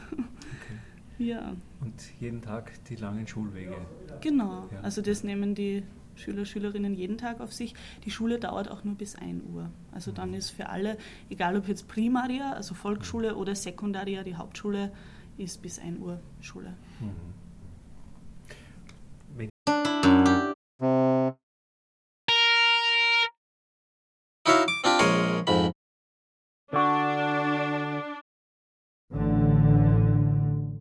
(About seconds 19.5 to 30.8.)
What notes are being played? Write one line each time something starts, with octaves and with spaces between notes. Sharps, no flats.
D4
E4
F#2
G4
C3
A#4
D#4 E4 F#4 C#5 E5 F5
D6
C4 D4 F4 G4
A#1 G#3 A#4 C#5 G#5 C6
F2 G#2 B5
D3 D4 F#4
A1 D3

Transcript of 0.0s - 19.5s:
Okay. Ja. Und jeden Tag die langen Schulwege. Genau, ja. also das nehmen die Schüler, Schülerinnen jeden Tag auf sich. Die Schule dauert auch nur bis 1 Uhr. Also dann mhm. ist für alle, egal ob jetzt Primaria, also Volksschule oder Sekundaria, die Hauptschule, ist bis 1 Uhr Schule. Mhm. Wenn